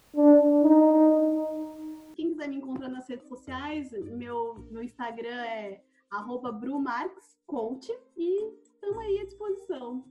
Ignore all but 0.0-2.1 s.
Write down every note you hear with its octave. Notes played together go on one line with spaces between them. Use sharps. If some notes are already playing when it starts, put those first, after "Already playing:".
D4
D#4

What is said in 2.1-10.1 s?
Quem quiser me encontrar nas redes sociais, meu, meu Instagram é arroba brumarkscoach e estamos aí à disposição.